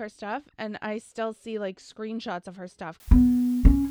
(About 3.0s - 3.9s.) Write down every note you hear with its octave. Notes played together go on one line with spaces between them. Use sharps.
B3
C#4